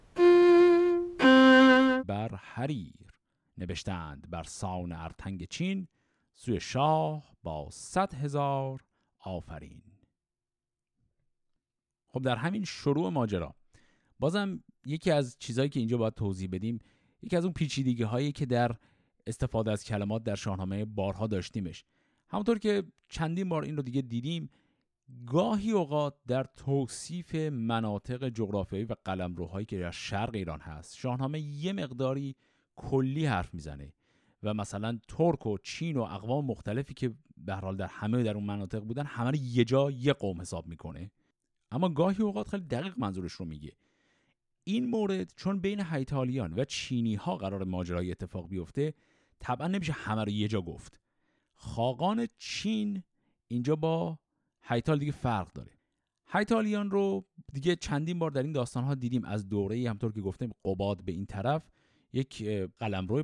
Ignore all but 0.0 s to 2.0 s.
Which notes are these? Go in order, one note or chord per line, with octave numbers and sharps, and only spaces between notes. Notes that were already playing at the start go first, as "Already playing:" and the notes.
F4
C4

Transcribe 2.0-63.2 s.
بر حریر. نوشتند بر سان ارتنگ چین سوی شاه با صد هزار آفرین. خب در همین شروع ماجرا بازم یکی از چیزهایی که اینجا باید توضیح بدیم یکی از اون پیچیدگی هایی که در استفاده از کلمات در شاهنامه بارها داشتیمش. همونطور که چندین بار این رو دیگه دیدیم گاهی اوقات در توصیف مناطق جغرافیایی و قلمروهایی که در شرق ایران هست شاهنامه یه مقداری کلی حرف می‌زنه و مثلا ترک و چین و اقوام مختلفی که به حال در همه در اون مناطق بودن همه رو یه جا یه قوم حساب می‌کنه. اما گاهی اوقات خیلی دقیق منظورش رو میگه. این مورد چون بین هیتالیان و چینی ها قرار ماجرای اتفاق بیفته طبعا نمیشه همه رو یه جا گفت. خاقان چین اینجا با هیتال دیگه فرق داره. هیتالیان رو دیگه چندین بار در این داستان ها دیدیم. از دوره همطور که گفتیم قباد به این طرف یک قلمرو